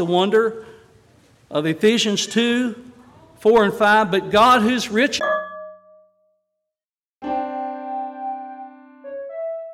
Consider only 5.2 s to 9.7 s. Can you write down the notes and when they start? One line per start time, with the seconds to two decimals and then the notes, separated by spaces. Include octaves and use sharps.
5.21 D#5 D6
7.22 C4 D4 G5
9.04 C#5
9.29 E5